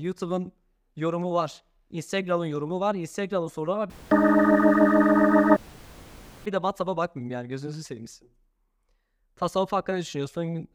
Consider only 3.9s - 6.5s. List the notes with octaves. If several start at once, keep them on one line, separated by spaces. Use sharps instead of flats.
G#3 D4 D#4